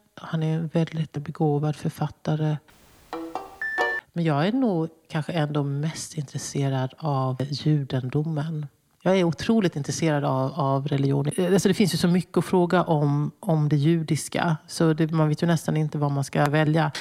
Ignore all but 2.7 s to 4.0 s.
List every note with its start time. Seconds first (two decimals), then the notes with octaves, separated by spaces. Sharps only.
3.13 E3
3.35 G4
3.62 A6
3.78 F#4 A#4 D5 A6